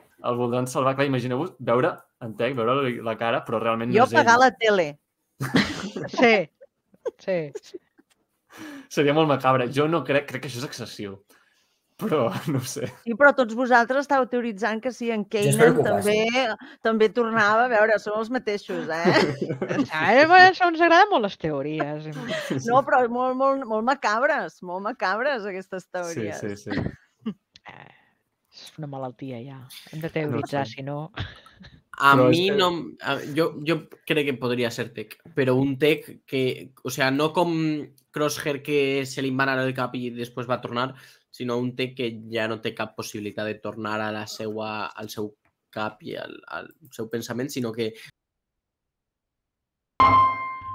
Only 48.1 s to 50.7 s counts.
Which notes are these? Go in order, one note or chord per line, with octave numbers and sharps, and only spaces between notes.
C6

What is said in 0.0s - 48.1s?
El voldran salvar? Clar, imagineu-vos veure en Tec, veure la cara, però realment Jo no és ell. pagar la tele. Sí, sí. Seria molt macabre. Jo no crec, crec que això és excessiu. Però, no ho sé. Sí, però tots vosaltres estàu teoritzant que sí, en Kanan que ho també, també tornava. A veure, som els mateixos, eh? A això ens agraden molt les teories. No, però molt, molt, molt macabres, molt macabres aquestes Sí, teories. sí, sí. Eh, és una malaltia, ja. Hem de teoritzar, sé. si no... A és mi que- no... a- Jo, jo crec que podria ser tech, però un tech que... O sea, no com Crosshair que se li va anar el cap i després va tornar, sinó un tech que ja no té cap possibilitat de tornar a la seua, al seu cap i al, al seu pensament, sinó que